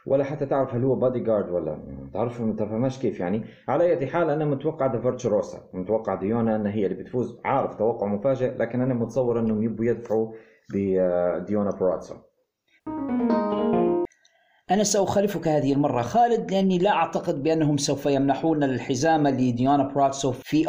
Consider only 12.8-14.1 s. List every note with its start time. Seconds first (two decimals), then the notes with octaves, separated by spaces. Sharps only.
12.87 D#4
12.97 C#4
13.09 B3
13.19 A#3
13.30 G#3 D#4
13.52 G#3
13.58 A#3
13.73 F3
13.87 D#4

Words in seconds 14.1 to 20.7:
أنا سأخالفك هذه المرة خالد لأني لا أعتقد بأنهم سوف يمنحون الحزام لديانا براتسو في